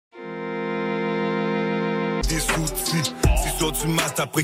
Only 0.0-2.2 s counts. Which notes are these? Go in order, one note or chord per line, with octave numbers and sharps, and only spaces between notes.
E3 G#3 C4 F4 A#4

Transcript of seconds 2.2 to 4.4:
des outils. Six heures du mat après